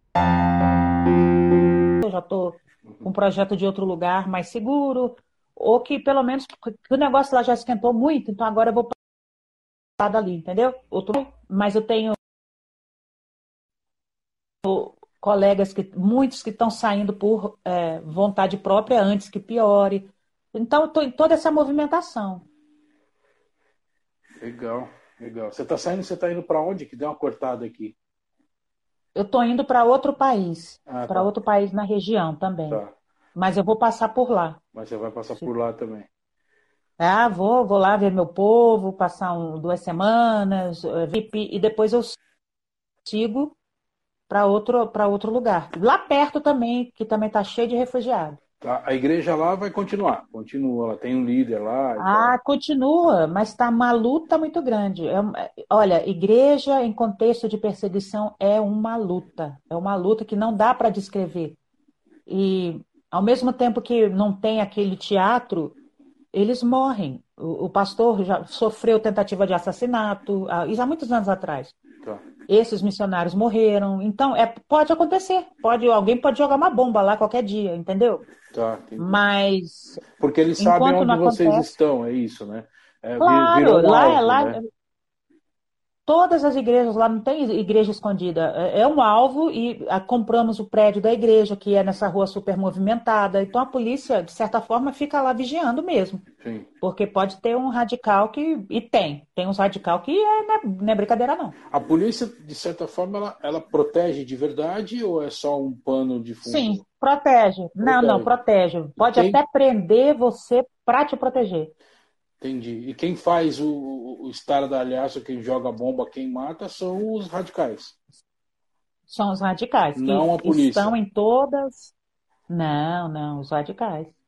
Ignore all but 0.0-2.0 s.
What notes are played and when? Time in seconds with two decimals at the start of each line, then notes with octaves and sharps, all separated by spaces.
0.15 F2 F5 A5
0.61 F2
1.06 F3
1.51 F3